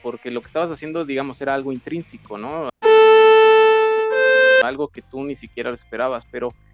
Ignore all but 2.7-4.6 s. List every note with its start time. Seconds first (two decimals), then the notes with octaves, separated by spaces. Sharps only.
2.85 A4
4.14 C5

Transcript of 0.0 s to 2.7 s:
Porque lo que estabas haciendo, digamos, era algo intrínseco, ¿no?